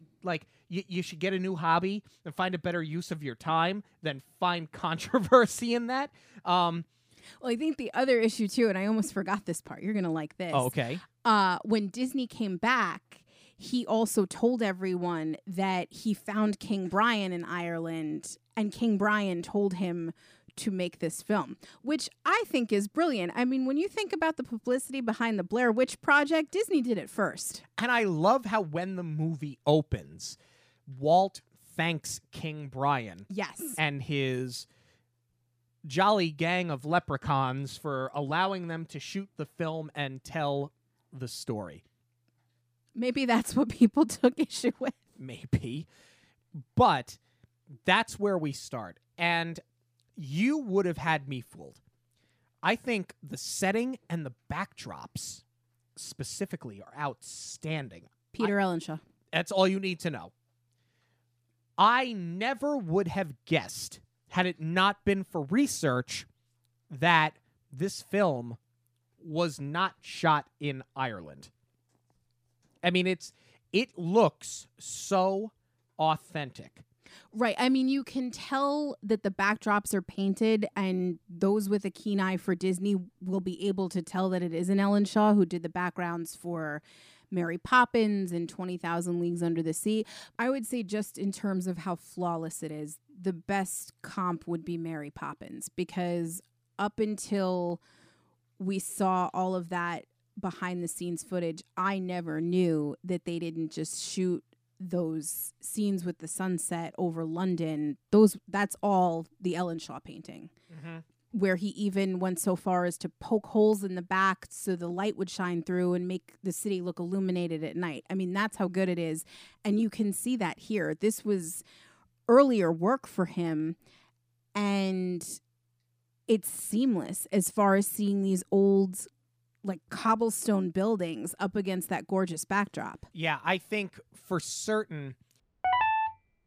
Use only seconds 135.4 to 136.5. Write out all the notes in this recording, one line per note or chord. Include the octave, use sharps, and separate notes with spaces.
F#5
B5
A5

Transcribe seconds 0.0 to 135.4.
like you, you should get a new hobby and find a better use of your time than find controversy in that. Um, Well, I think the other issue too, and I almost forgot this part. You're gonna like this. oh, okay. uh, when Disney came back, he also told everyone that he found King Brian in Ireland, and King Brian told him to make this film, which I think is brilliant. I mean, when you think about the publicity behind the Blair Witch Project, Disney did it first. And I love how when the movie opens, Walt thanks King Brian Yes. and his jolly gang of leprechauns for allowing them to shoot the film and tell the story. Maybe that's what people took issue with. Maybe. But that's where we start. And you would have had me fooled. I think the setting and the backdrops specifically are outstanding. Peter Ellenshaw. That's all you need to know. I never would have guessed, had it not been for research, that this film was not shot in Ireland. I mean, it's it looks so authentic. Right. I mean, you can tell that the backdrops are painted, and those with a keen eye for Disney will be able to tell that it is an Ellenshaw who did the backgrounds for Mary Poppins and 20,000 Leagues Under the Sea. I would say, just in terms of how flawless it is, the best comp would be Mary Poppins because up until we saw all of that behind the scenes footage, I never knew that they didn't just shoot those scenes with the sunset over London. Those that's all the Ellenshaw painting. Mm-hmm. Where he even went so far as to poke holes in the back so the light would shine through and make the city look illuminated at night. I mean, that's how good it is. And you can see that here. This was earlier work for him and it's seamless as far as seeing these old like cobblestone buildings up against that gorgeous backdrop. Yeah, I think for certain